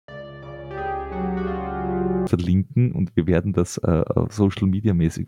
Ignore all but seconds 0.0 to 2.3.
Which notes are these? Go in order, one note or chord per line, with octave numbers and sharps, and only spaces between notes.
C#2 D5
C#3 D5
G4
C#2 G#4
F#3 F#4
F#4
C#2 F4
C#3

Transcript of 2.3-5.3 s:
verlinken und wir werden das äh, Social Media mäßig